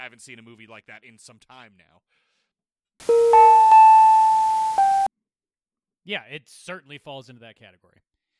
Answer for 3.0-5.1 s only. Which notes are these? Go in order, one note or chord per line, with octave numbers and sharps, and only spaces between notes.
A#4
A5
A5
G5